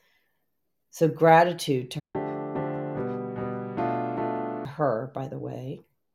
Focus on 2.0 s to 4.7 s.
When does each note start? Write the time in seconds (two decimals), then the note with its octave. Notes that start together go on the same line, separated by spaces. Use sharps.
2.15 D3 F3 A3 D4 G4
2.55 D3 F3 A3 D4 G4
2.95 B2 G3 B3
3.36 B2 G3 B3
3.77 B2 A3 D4 F4
4.17 B2 A3 D4 F4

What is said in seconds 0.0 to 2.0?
So gratitude to